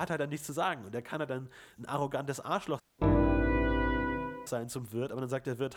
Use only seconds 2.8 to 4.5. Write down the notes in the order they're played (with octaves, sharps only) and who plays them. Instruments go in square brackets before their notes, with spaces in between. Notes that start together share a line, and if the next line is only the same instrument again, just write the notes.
[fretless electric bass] A1 G2 [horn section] C3 B4 [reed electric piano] D#3 D4 E4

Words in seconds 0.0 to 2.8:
hat halt dann nichts zu sagen. Und der kann halt dann ein arrogantes Arschloch